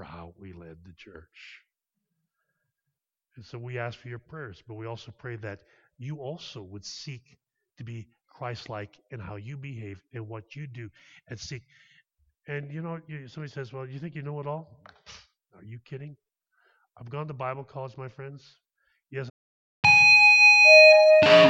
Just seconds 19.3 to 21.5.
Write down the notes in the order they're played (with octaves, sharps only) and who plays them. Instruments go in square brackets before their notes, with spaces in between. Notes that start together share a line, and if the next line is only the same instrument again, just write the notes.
[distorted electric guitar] G#5
[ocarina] D#5
[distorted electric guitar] D4 G#4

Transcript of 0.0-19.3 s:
how we led the church. And so we ask for your prayers, but we also pray that you also would seek to be Christ like in how you behave and what you do and seek. And you know, somebody says, Well, you think you know it all? Are you kidding? I've gone to Bible college, my friends. Yes,